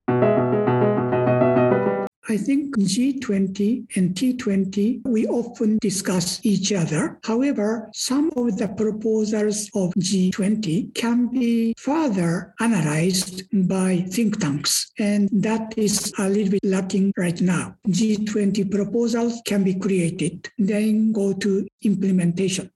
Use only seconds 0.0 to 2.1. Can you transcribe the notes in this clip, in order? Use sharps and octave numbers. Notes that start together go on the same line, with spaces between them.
B2
G#3 E5
B2
G#3
B2
G#3
B2
B2 D#5
B2 D#5
B2 E5
B2 D#5
G3 B4
G3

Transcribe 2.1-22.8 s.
I think G20 and T20, we often discuss each other. However, some of the proposals of G20 can be further analyzed by think tanks, and that is a little bit lacking right now. G20 proposals can be created, then go to implementation.